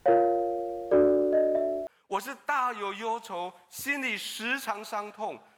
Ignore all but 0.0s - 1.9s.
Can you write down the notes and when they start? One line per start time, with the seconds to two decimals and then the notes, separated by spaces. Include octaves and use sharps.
0.06 F4 A#4 C#5 F5
0.91 D4 F#4 A4 D5
1.33 D#5
1.55 E5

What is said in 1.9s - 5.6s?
我是大有忧愁，心里时常伤痛。